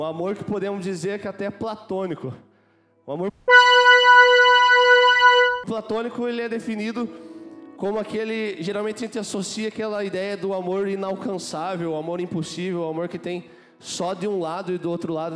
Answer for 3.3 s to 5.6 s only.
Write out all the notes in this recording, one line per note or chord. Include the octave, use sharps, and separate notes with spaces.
B4 B5 F#6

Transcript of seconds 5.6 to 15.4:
platônico ele é definido como aquele, geralmente a gente associa aquela ideia do amor inalcançável, amor impossível, amor que tem só de um lado e do outro lado